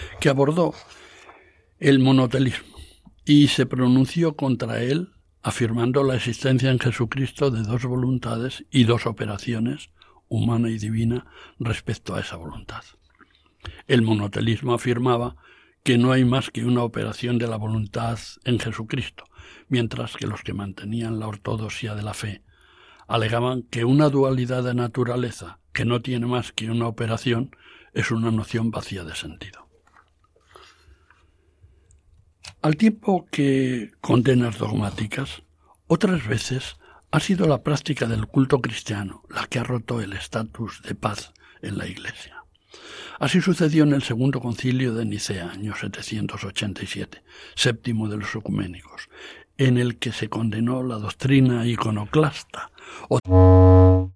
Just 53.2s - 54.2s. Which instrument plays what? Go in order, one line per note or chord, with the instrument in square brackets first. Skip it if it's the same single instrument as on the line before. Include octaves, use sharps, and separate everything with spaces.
[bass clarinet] F#2